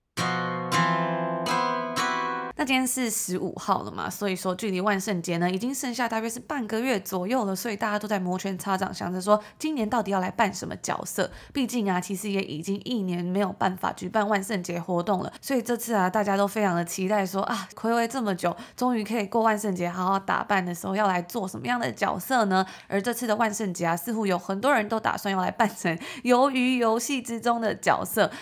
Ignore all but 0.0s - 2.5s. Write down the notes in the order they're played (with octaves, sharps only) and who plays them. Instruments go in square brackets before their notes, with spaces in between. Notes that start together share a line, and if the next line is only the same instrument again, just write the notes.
[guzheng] B2 F3 F#4 D#5
E3 F3 C4 F4
B3 E4 C5
C4 E4 F#4 G4 B4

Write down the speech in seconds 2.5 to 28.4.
那今天是十五号了嘛，所以说距离万圣节呢已经剩下大约是半个月左右了，所以大家都在摩拳擦掌，想着说今年到底要来扮什么角色。毕竟啊，其实也已经一年没有办法举办万圣节活动了，所以这次啊，大家都非常的期待说啊，睽违这么久，终于可以过万圣节，好好打扮的时候，要来做什么样的角色呢？而这次的万圣节啊，似乎有很多人都打算要来扮成鱿鱼游戏之中的角色。